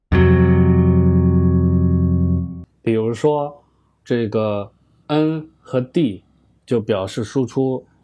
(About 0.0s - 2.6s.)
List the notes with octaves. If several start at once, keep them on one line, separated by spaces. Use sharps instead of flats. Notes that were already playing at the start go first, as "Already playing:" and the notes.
F2 C3 F#3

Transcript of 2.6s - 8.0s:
比如说这个 n 和 d 就表示输出